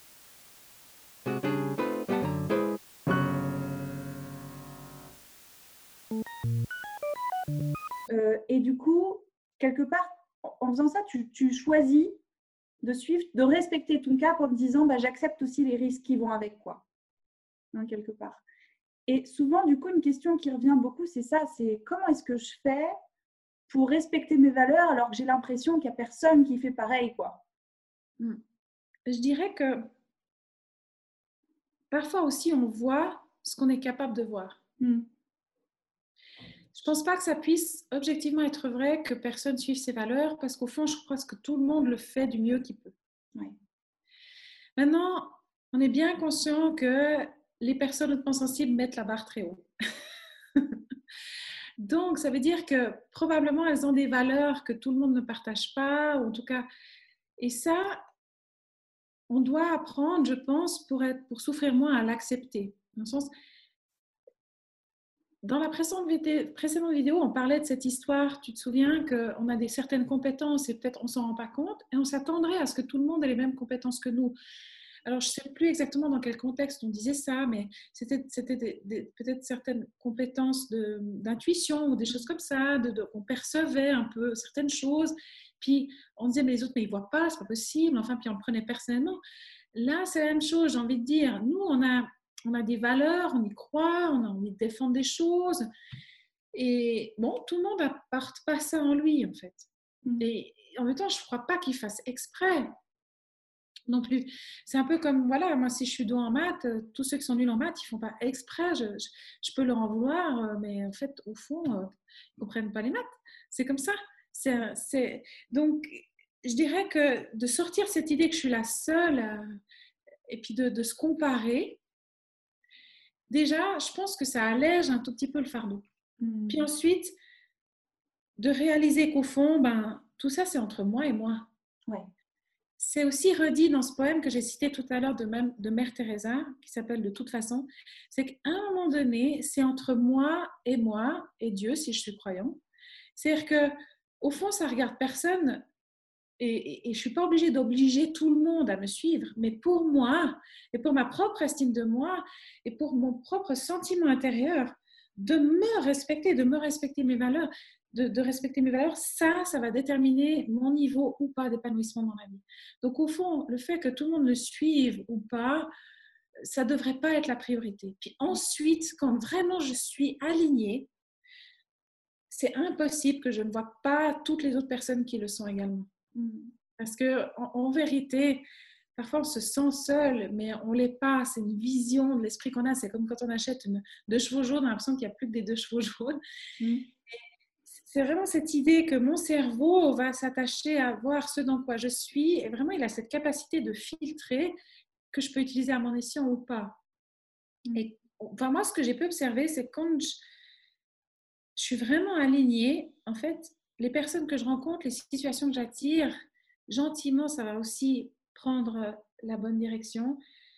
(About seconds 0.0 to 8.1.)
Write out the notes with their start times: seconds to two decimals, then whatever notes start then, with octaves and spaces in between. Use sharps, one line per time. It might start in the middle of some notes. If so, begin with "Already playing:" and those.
1.26 C3 G#3 F#4
1.43 C#3 G3 D4 G#4
1.78 A3 C4 D#4 F4 B4
2.09 G3 B3 G4 F5 F#5 A5
2.21 F#2 D3 A#5
2.50 G#3 E4 G#4 B4 C5 D5
3.07 G1 C#3 F#3 C#6 F#6
6.11 A3
6.26 A#5
6.44 A#2
6.71 F#6
6.84 G#5
7.03 D5
7.16 B5
7.32 F#5
7.48 D3
7.60 D3
7.75 D#6
7.91 B5